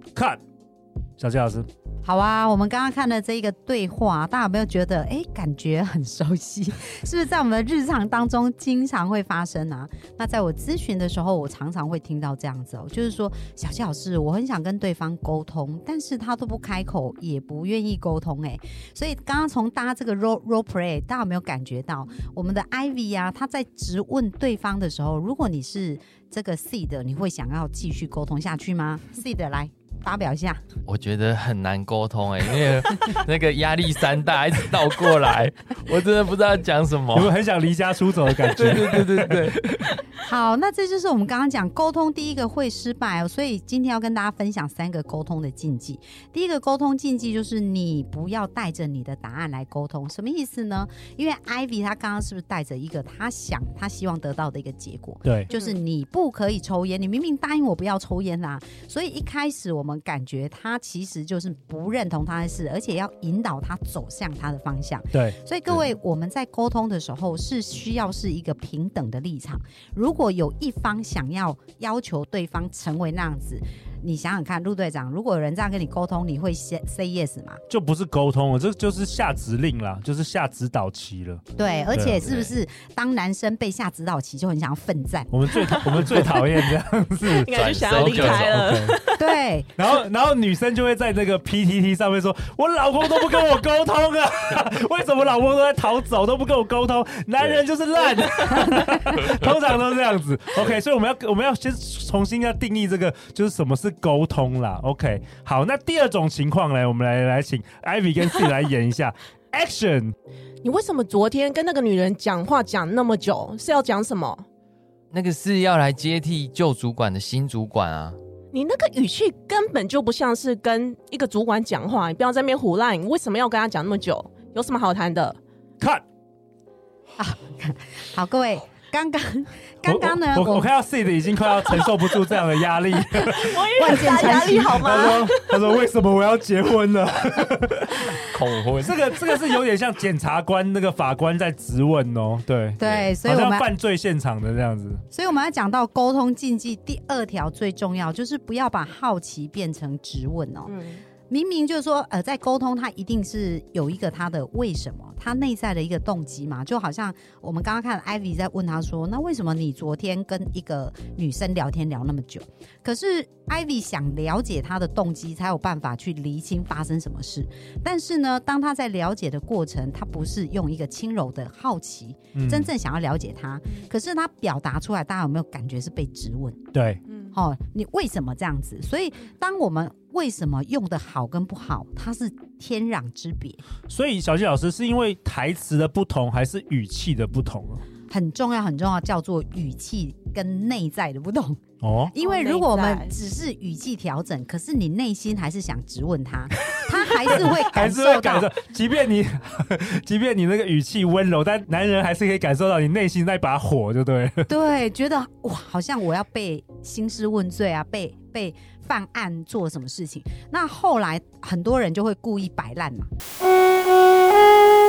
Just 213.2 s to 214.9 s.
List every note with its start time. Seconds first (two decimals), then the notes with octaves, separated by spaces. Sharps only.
213.43 F#4
213.88 F#4
214.34 G#4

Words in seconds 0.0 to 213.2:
看，小谢老师。好啊，我们刚刚看的这一个对话，大家有没有觉得哎，感觉很熟悉？是不是在我们的日常当中经常会发生啊？那在我咨询的时候，我常常会听到这样子哦，就是说，小七老师，我很想跟对方沟通，但是他都不开口，也不愿意沟通，哎，所以刚刚从搭这个 role role play，大家有没有感觉到我们的 Ivy 啊，他在质问对方的时候，如果你是 这个 Sid，你会想要继续沟通下去吗？Sid 来。发表一下，我觉得很难沟通哎、欸，因为那个压力山大，一直倒过来，我真的不知道讲什么。有没有很想离家出走的感觉？对对对对对。好，那这就是我们刚刚讲沟通第一个会失败哦，所以今天要跟大家分享三个沟通的禁忌。第一个沟通禁忌就是你不要带着你的答案来沟通，什么意思呢？因为 Ivy 他刚刚是不是带着一个他想他希望得到的一个结果？对，就是你不可以抽烟，你明明答应我不要抽烟啦，所以一开始我们感觉他其实就是不认同他的事，而且要引导他走向他的方向。对，所以各位我们在沟通的时候是需要是一个平等的立场，如果有一方想要要求对方成为那样子。你想想看，陆队长，如果有人这样跟你沟通，你会先 say yes 吗？就不是沟通了，这就是下指令啦，就是下指导棋了。对，而且是不是当男生被下指导棋就很想要奋战？我们最我们最讨厌这样子， 应该就想要离开了。Okay、 对，然后然后女生就会在那个 PTT 上面说：“我老公都不跟我沟通啊，为什么老公都在逃走，都不跟我沟通？男人就是烂，通常都是这样子。”OK，所以我们要我们要先 重新要定义这个，就是什么是。沟通啦，OK，好，那第二种情况呢，我们来来请 Ivy 跟 C 来演一下 Action。你为什么昨天跟那个女人讲话讲那么久？是要讲什么？那个是要来接替旧主管的新主管啊！你那个语气根本就不像是跟一个主管讲话，你不要在那边胡乱。你为什么要跟他讲那么久？有什么好谈的？看，啊，好，各位。刚刚，刚刚呢？我我，我看到 Sid 已经快要承受不住这样的压力， 我也很压力好吗？他说：“他说为什么我要结婚了？恐婚？这个这个是有点像检察官那个法官在质问哦。对对，所以我们犯罪现场的这样子。所以我们要讲到沟通禁忌第二条最重要，就是不要把好奇变成质问哦。嗯。明明就是说，呃，在沟通，他一定是有一个他的为什么，他内在的一个动机嘛。就好像我们刚刚看 Ivy 在问他说，那为什么你昨天跟一个女生聊天聊那么久？可是 Ivy 想了解他的动机，才有办法去厘清发生什么事。但是呢，当他在了解的过程，他不是用一个轻柔的好奇，嗯、真正想要了解他。可是他表达出来，大家有没有感觉是被质问？对，嗯，好、哦，你为什么这样子？所以当我们为什么用的好跟不好，它是天壤之别。所以小溪老师是因为台词的不同，还是语气的不同？很重要，很重要，叫做语气跟内在的不同哦。因为如果我们只是语气调整，可是你内心还是想质问他，他 还是会感受到，还是会感受。即便你，即便你那个语气温柔，但男人还是可以感受到你内心那把火，就对。对，觉得哇，好像我要被兴师问罪啊，被被。犯案做什么事情？那后来很多人就会故意摆烂嘛。